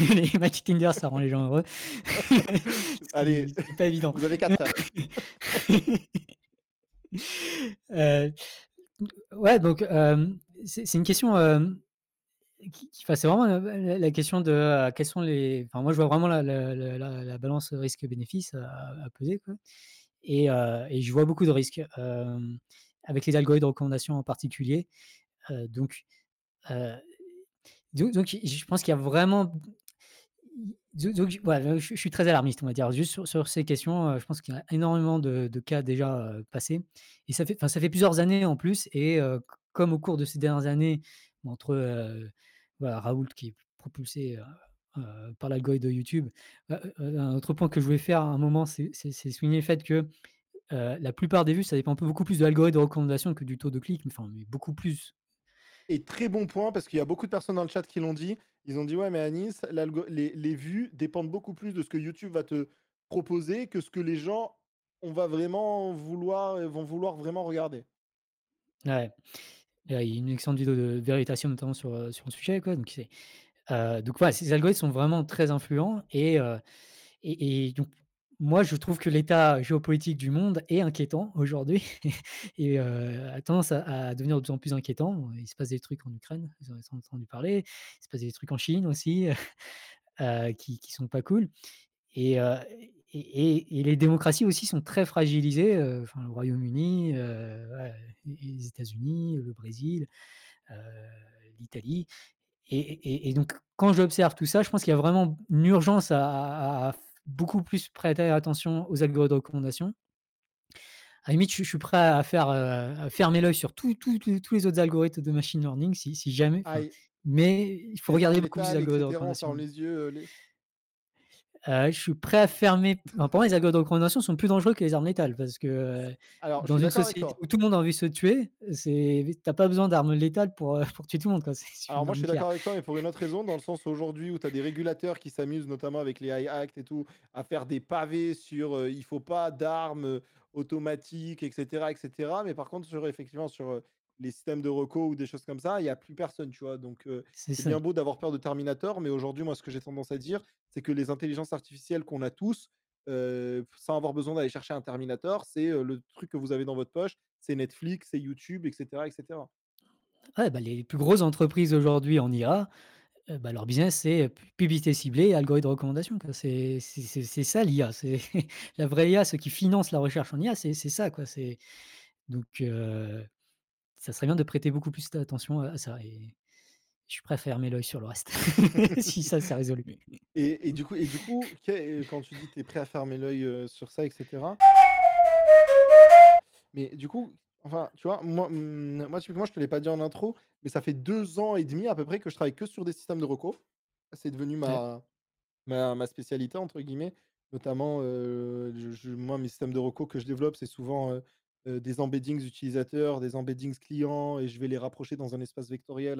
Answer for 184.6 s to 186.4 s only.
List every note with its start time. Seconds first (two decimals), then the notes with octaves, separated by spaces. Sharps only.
184.61 G5
184.75 G5
184.82 F#5
185.03 F5
185.25 E5
185.46 D#5
185.68 C#5
185.89 D#5
186.10 F5